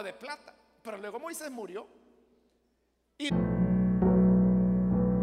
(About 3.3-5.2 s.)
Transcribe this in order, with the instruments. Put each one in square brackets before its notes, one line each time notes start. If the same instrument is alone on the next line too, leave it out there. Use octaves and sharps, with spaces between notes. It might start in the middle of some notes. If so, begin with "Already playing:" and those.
Already playing: [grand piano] B1 A2 E3 A3 [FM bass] F3
[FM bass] F#3
[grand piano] B1 A2 E3 A3 [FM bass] F#3
[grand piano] B1 A2 E3 A3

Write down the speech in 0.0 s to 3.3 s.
de plata, pero luego Moisés murió. Y